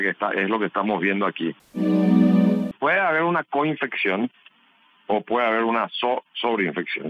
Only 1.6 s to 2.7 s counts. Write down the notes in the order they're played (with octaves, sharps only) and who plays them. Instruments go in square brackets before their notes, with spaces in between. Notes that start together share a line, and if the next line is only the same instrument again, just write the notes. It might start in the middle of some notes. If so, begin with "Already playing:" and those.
[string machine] F#3 G#3 B3 D#4 D5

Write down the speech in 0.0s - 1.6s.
Que está, es lo que estamos viendo aquí.